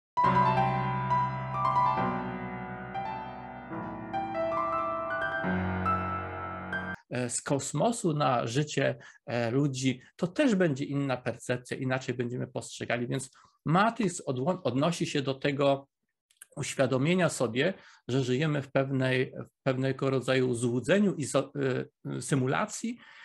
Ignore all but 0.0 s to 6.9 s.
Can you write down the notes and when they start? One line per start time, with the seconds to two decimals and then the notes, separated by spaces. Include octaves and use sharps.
0.17 B5
0.24 C2 C3 F#3 C6
0.35 B5
0.45 A5
0.57 G5
1.10 B5
1.54 D6
1.65 C6
1.76 B5
1.86 A5
1.97 C2 B2 F#3 G5
2.94 G5
3.05 A5
3.70 B1 A2 E3
4.13 G5
4.34 E5
4.52 D6
4.57 C6
4.72 E6
4.78 D6
5.10 F#6
5.22 G6
5.32 G6
5.43 F#1 F#2 F#3
5.86 E6
6.73 G6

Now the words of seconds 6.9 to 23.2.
e, z kosmosu na życie e, ludzi, to też będzie inna percepcja, inaczej będziemy postrzegali, więc Matrix odnosi się do tego, uświadomienia sobie, że żyjemy w, pewnej, w pewnego rodzaju złudzeniu i y, symulacji